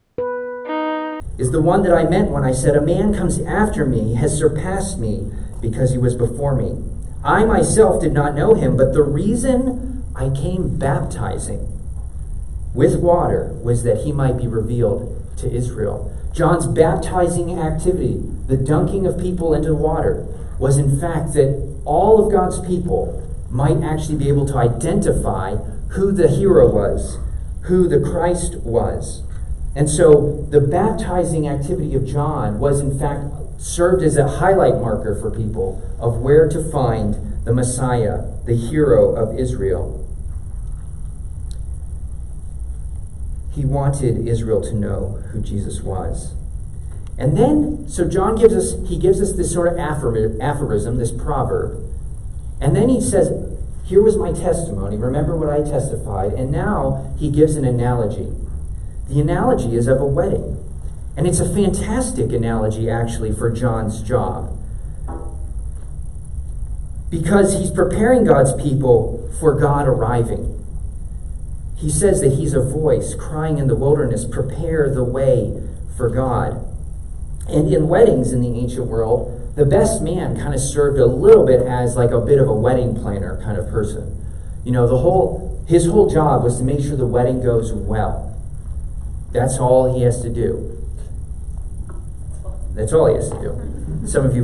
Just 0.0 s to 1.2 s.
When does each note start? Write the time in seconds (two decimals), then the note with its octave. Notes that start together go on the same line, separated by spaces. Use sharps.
0.18 B4
0.66 D#4